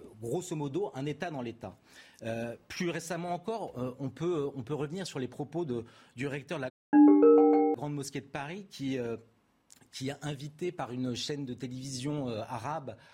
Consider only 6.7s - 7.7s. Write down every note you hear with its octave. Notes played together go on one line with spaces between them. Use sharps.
D4
G4
A#4
G5
G5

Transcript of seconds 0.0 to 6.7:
grosso modo un État dans l'État. Euh, plus récemment encore, euh, on, peut, revenir sur les propos du recteur de la